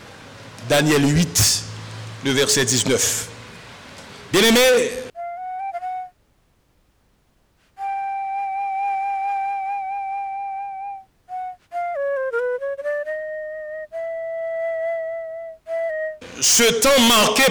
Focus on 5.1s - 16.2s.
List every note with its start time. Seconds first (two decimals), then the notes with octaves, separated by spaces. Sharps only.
5.16 F5
5.37 F#5
5.60 G5
5.73 F5
5.81 F#5
7.78 G5
11.30 F#5
11.73 F5
11.96 C#5
12.17 C5
12.32 A#4
12.39 B4
12.60 C#5
12.78 C#5
12.83 D5
13.05 D#5
13.92 E5
15.68 E5
15.90 D#5